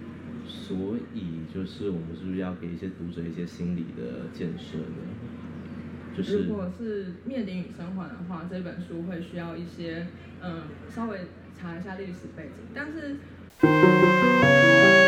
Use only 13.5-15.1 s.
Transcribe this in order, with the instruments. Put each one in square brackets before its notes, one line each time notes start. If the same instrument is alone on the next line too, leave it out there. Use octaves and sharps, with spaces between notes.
[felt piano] D#3 [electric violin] C5
[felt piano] F#3
F#3
B3
[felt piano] C#3 [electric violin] C#5
[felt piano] E3
G3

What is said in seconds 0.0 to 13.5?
所以就是我们是不是要给一些读者一些心理的建设呢？就是如果是《灭顶与生还》的话，这本书会需要一些嗯稍微查一下历史背景，但是